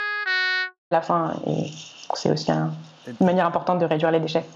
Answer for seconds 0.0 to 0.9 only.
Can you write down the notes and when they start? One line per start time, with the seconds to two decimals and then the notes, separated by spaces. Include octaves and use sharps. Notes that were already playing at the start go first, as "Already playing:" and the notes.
Already playing: G#4
0.26 F#4